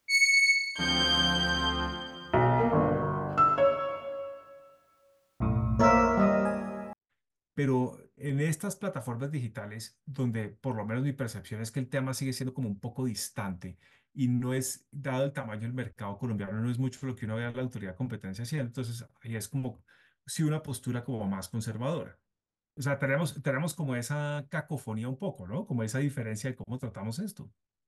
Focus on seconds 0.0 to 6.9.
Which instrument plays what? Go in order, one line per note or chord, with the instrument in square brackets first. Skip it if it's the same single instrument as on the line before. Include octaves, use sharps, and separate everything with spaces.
[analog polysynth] C#7
[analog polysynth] D2 F3 C4 [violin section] G6
[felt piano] B1
A#3
G1
E6
C#5
[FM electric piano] B1 F#2 A2
[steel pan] A#3 A#4 E5 [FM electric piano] C5 C#5
[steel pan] G3 D#5
[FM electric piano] G#5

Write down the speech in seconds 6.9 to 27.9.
Pero en estas plataformas digitales, donde por lo menos mi percepción es que el tema sigue siendo como un poco distante y no es, dado el tamaño del mercado colombiano, no es mucho lo que uno ve a la autoridad de competencia haciendo, entonces ahí es como, sí, una postura como más conservadora. O sea, tenemos, tenemos como esa cacofonía un poco, ¿no? Como esa diferencia de cómo tratamos esto.